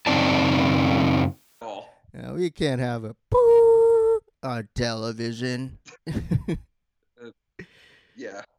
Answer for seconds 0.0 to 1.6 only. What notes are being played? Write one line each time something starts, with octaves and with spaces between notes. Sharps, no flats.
F#2 C#3 C4 D#4 D5 A5